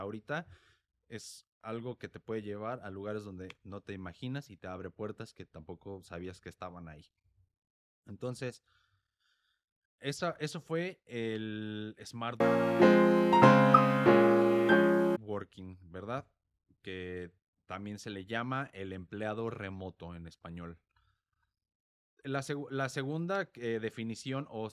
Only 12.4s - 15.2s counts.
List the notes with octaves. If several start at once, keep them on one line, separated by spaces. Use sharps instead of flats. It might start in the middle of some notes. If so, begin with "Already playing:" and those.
Already playing: A#2 F3 A#3 C#4
F3 G#3 C4
A#5
C#3 G#3 C4 C6
D#6
A#2 G#3 C#4
F3 G#3 C#4 G6